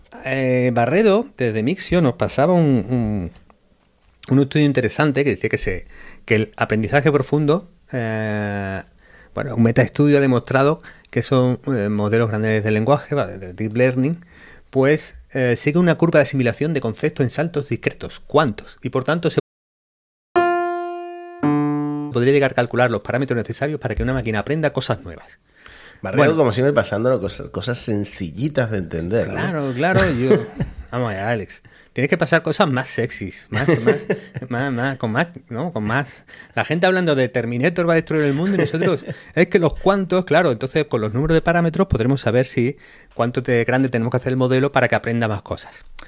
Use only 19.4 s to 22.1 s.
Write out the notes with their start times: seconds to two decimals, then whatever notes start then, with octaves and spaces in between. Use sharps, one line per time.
20.36 F4
21.43 D3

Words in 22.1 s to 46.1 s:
podría llegar a calcular los parámetros necesarios para que una máquina aprenda cosas nuevas. Barrego, como siempre, pasando cosas, cosas sencillitas de entender. Claro, claro. Yo... Vamos allá, Alex. Tienes que pasar cosas más sexys, más, más, más, con más, ¿no? Con más. La gente hablando de Terminator va a destruir el mundo y nosotros es que los cuantos, claro, entonces con los números de parámetros podremos saber si cuánto de grande tenemos que hacer el modelo para que aprenda más cosas.